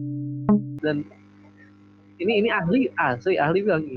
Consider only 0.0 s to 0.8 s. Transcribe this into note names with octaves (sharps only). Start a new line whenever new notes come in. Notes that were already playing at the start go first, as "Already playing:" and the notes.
Already playing: C3 D4
G#3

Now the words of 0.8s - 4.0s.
dan ini ini ahli asli ahli bilang gini.